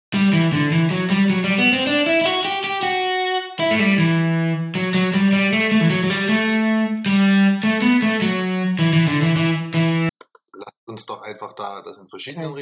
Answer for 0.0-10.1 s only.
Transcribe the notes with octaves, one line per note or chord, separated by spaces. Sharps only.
G3
E3
D3
E3
F#3
G3
F#3
G3
B3
C4
D4
E4
E4
F#4
G4
G4
F#4
E4
A3
G3
E3
F#3
F#3
G3
G3
A3
A3
E3
F#3
F#3
G3
A3
G3
A3
B3
A3
F#3
E3
E3
D3
E3
E3
E3